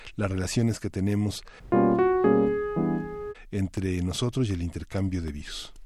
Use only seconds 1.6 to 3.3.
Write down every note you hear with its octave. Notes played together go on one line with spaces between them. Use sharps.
B2 G3 A#3 C#4 F4
F#4
B2 G3 A#3 C#4 G#4
E3 G3 B3 D4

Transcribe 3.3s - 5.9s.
entre nosotros y el intercambio de virus.